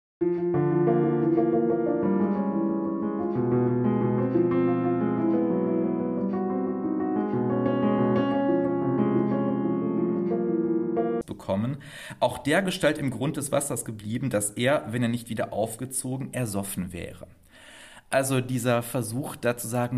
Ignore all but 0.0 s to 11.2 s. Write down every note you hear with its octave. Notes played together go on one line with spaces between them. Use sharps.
F3
F3
D3
F3
A#3
F3
E3
A#3
A#3
A#3
D4
G3
G#3
C#4
E3
G#3
C#4
G#3
F4
B2
B2
B2
G#3
B2
C4
F3
C4
F4
F4
G#3
E4
B3
F#3
E4
B3
B3
G3
F#4
C4
F#4
D#4
F#4
G#3
B2
C#4
C#4
G#3
B2
C#4
C#4
F3
C#4
C3
G#3
F3
C#4
C#4
F3
A3
F3
G3
A#3
E3
E3
E3
A#3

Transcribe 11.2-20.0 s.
bekommen, auch der Gestalt im Grund des Wassers geblieben, dass er, wenn er nicht wieder aufgezogen, ersoffen wäre. Also dieser Versuch, da zu sagen,